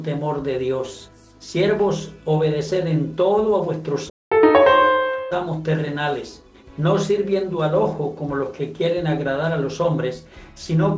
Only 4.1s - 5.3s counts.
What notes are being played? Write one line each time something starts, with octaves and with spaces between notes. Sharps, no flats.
A4
D#4
C#5
C5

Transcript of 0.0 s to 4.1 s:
temor de Dios. Siervos, obedeced en todo a vuestros